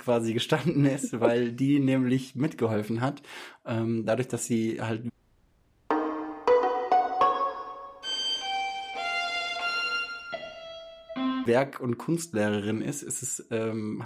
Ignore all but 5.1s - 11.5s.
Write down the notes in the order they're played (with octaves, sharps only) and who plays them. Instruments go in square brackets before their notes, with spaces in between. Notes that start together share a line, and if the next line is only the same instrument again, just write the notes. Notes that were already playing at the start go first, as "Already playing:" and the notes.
[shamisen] D#3
B4
F#4
F#5
C#5
[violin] G6
G5
F5
F6
[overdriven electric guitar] E5
C4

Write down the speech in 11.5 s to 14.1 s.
Werk- und Kunstlehrerin ist, ist es ähm,